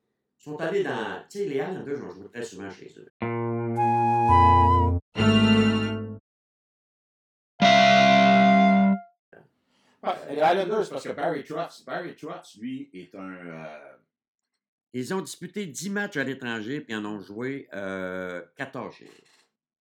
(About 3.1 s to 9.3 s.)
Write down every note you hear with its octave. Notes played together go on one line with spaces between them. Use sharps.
A#2
G#5
F2 B5
G#1 A3 F6
G3 E5 F5